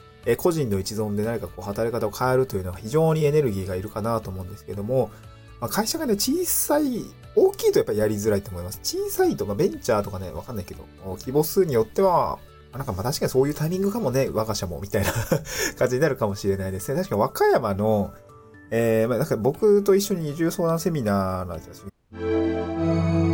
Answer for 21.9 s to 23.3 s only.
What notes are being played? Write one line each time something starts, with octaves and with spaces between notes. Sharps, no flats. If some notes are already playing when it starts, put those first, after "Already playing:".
F2 A3 E4 G5
F#2 E3 A3 E4 D#6 C#7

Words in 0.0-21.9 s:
え個人の一存で何かこう働き方を変えるというのは非常にエネルギーがいるかなと思うんですけども、まあ、会社がね、小さい、大きいとやっぱりやりづらいと思います。小さいとかベンチャーとかね、わかんないけど、規模数によっては、なんかまあ確かにそういうタイミングかもね、我が社もみたいな感じになるかもしれないですね。確かに和歌山の、えー、まあ、なんか僕と一緒に移住相談セミナーなんですよ。